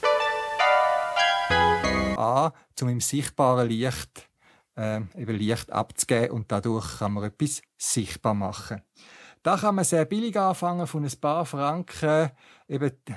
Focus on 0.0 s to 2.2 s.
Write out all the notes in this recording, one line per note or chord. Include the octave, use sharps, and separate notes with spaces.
A4 B4 D5
A5 A6
D5 D#5 F5 F#5 B5
F5 G5 B5 F6 G6 G#6
F2 G#4 B4 B5 G#6
C2 D#5 C#6 B6 C7